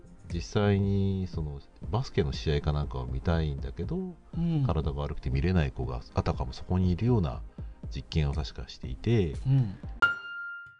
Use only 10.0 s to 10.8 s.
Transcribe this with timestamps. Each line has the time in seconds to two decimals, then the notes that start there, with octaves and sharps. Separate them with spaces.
10.02 F6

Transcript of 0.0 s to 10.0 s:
実際にそのバスケの試合かなんかを見たいんだけど、うん。体が悪くて見れない子があたかもそこにいるような実験を確かしていて、うん。